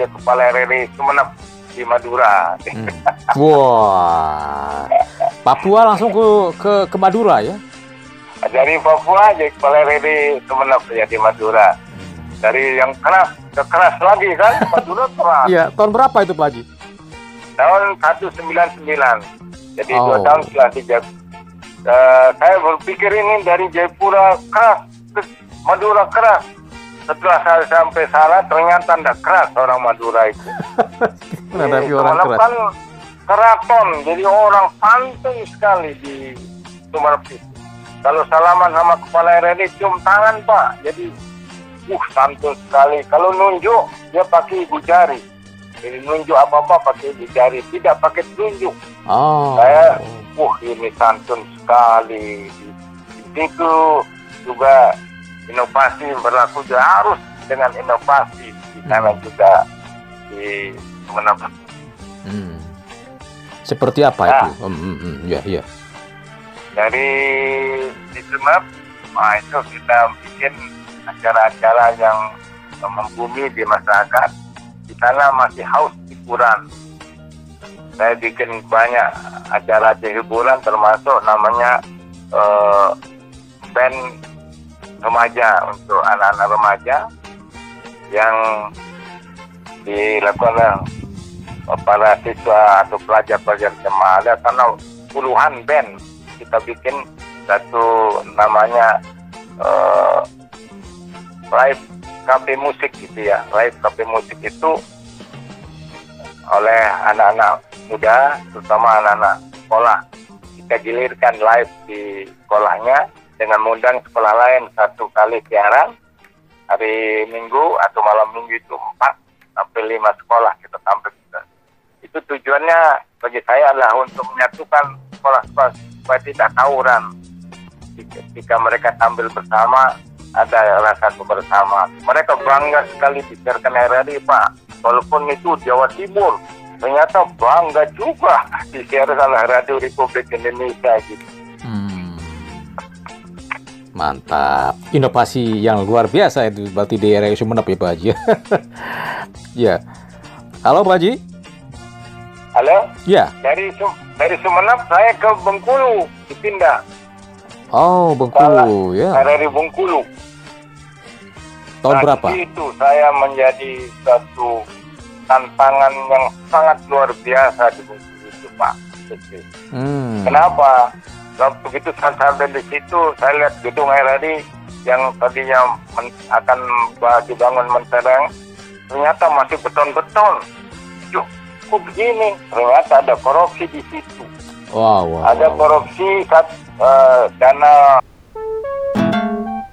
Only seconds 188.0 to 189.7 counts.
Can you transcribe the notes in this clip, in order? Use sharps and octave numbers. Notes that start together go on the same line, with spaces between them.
A4
C#5
G#2 B2 E3 G#3
A3 F5
G5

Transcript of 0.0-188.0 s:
jadi kepala RRI Sumeneb di Madura. Hmm. Wah. Papua langsung ke ke ke Madura ya? Dari Papua jadi kepala RRI Sumeneb ya di Madura. Dari yang keras ke keras lagi kan Madura keras. Iya. Tahun berapa itu Pak Haji? tahun 199. Jadi dua Oh. tahun setelah tiga. Eh, saya berpikir ini dari Jayapura keras ke Madura keras. setelah saya sampai sana ternyata tidak keras orang Madura itu. Menghadapi Di orang keras. kan keraton, jadi orang santai sekali di itu. Kalau salaman sama kepala RRD cium tangan pak, jadi uh santun sekali. Kalau nunjuk dia pakai ibu jari. Jadi nunjuk apa-apa pakai ibu jari, tidak pakai tunjuk. Oh. Saya, wah ini santun sekali. Situ juga inovasi berlaku juga harus dengan inovasi di sana juga di Sumeneb. Hmm. Seperti apa Nah. itu? Hmm, hmm, hmm. Ya, ya. Dari di Sumeneb, nah itu kita bikin acara-acara yang membumi di masyarakat. Di sana masih haus hiburan. Saya bikin banyak acara hiburan termasuk namanya eh, band remaja untuk anak-anak remaja yang dilakukan oleh para siswa atau pelajar-pelajar SMA ada karena puluhan band kita bikin satu namanya eh, live cafe musik gitu ya live cafe musik itu oleh anak-anak muda terutama anak-anak sekolah kita gilirkan live di sekolahnya dengan mengundang sekolah lain satu kali siaran hari Minggu atau malam Minggu itu empat sampai lima sekolah kita tampil. Itu tujuannya bagi saya adalah untuk menyatukan sekolah-sekolah supaya tidak tawuran. Jika, jika mereka tampil bersama ada rasa bersama. Mereka bangga sekali disiarkan RRI Pak. Walaupun itu Jawa Timur, ternyata bangga juga disiarkan Radio Republik Indonesia gitu. Hmm. Mantap. Inovasi yang luar biasa itu berarti di area Sumeneb ya Pak Haji. ya. Halo Pak Haji. Halo, Ya. dari dari Sumeneb saya ke Bengkulu dipindah. Oh, Bengkulu ya. RRI Bengkulu. Tahun Nah, berapa? di situ saya menjadi satu tantangan yang sangat luar biasa di Bengkulu itu Pak. Hmm. Kenapa? Kalau begitu saya sampai di situ, saya lihat gedung RRI yang tadinya men- akan ba- dibangun mentereng, ternyata masih beton-beton. Yuk, kok begini? Ternyata ada korupsi di situ. Wow, wow. Ada wow. korupsi sat- eh, dana